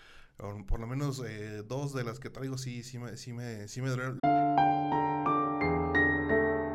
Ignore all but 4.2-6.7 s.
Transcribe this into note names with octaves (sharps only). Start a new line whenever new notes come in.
D3 F5
D3 G5
D3 A#5
D3 D6
E2 C7
D3 A#6
A3 A#6